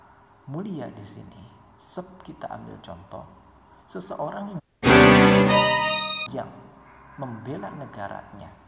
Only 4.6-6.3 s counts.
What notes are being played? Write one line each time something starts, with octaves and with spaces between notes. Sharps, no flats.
D#2 C3 G3 B3 C#4 D4
D#5 A#5 B5
D#6